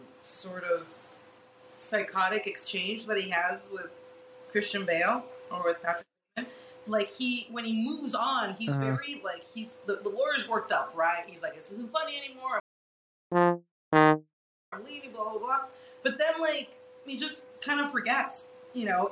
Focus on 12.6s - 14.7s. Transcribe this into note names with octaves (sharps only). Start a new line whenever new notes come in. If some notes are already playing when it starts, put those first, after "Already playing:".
F3
D#3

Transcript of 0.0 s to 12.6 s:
sort of psychotic exchange that he has with Christian Bale or with Patrick. Like he, when he moves on, he's Uh-huh. very like he's the, the lawyer's worked up, right? He's like, this isn't funny anymore.